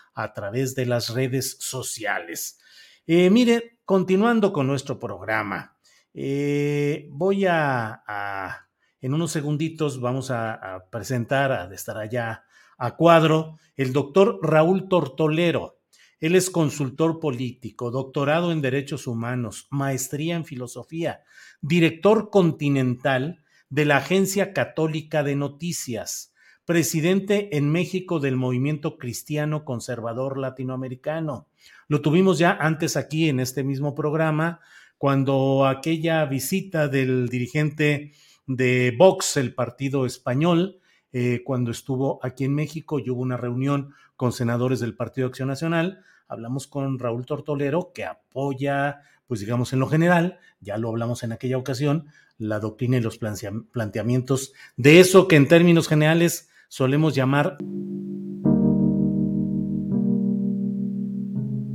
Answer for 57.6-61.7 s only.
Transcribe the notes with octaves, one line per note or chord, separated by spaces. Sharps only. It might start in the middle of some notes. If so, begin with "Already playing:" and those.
Already playing: D3 G3 D4 F4
D2 D3 G3 A#3 D#4
C3 G3 A#3
C3 D#3 G#3